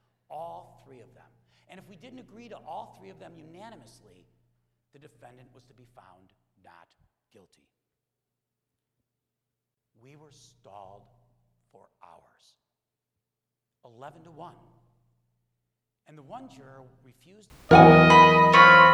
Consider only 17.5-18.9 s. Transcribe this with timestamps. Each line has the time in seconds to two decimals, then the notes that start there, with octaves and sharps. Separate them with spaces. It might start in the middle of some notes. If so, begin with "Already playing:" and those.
17.71 E2 E3 F#3 A#4 D#5 F#5 G#5
18.10 B5
18.53 C4 F4 C#5 B5